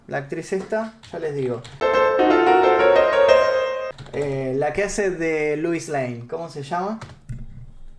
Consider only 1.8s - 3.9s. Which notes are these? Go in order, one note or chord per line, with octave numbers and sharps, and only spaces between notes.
A4 C5
A4 C5
D#4 F#4
F4 A4
F#4 A#4
A4 C5
A#4 C#5
C5 D#5
A#4 C#5
C5 D#5